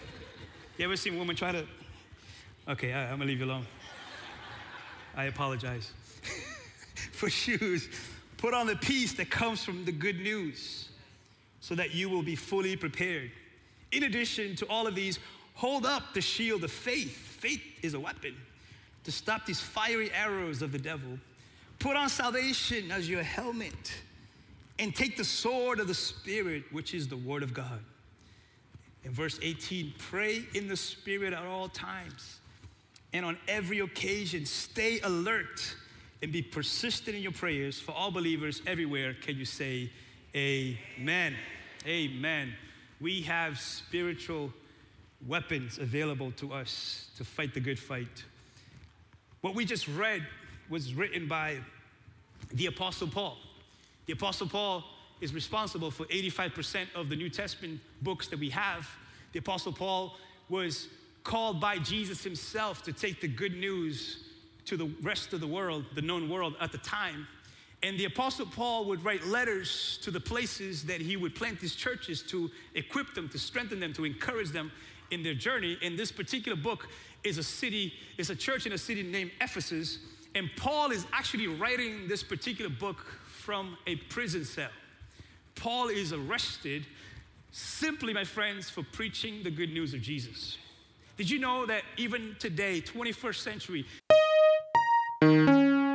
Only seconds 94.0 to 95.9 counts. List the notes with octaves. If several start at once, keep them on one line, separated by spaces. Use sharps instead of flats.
D#5
A#5
D#3
C#4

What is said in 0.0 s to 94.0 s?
you ever seen a woman try to? Okay, I, I'm gonna leave you alone. I apologize. For shoes, put on the peace that comes from the good news so that you will be fully prepared. In addition to all of these, hold up the shield of faith. Faith is a weapon to stop these fiery arrows of the devil. Put on salvation as your helmet and take the sword of the Spirit, which is the Word of God. In verse 18, pray in the Spirit at all times. And on every occasion, stay alert and be persistent in your prayers for all believers everywhere. Can you say Amen. Amen. We have spiritual weapons available to us to fight the good fight. What we just read was written by the Apostle Paul. The Apostle Paul is responsible for 85% of the New Testament books that we have. The Apostle Paul was called by Jesus himself to take the good news to the rest of the world, the known world at the time. And the Apostle Paul would write letters to the places that he would plant his churches to equip them, to strengthen them, to encourage them in their journey. And this particular book is a city, is a church in a city named Ephesus. And Paul is actually writing this particular book from a prison cell. Paul is arrested simply, my friends, for preaching the good news of Jesus. Did you know that even today, 21st century,